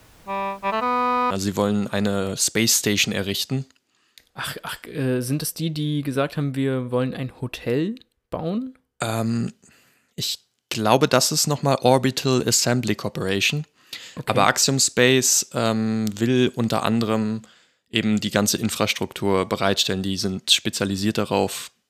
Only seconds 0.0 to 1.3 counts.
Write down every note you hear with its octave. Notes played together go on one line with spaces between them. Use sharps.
G3
G3
A3
B3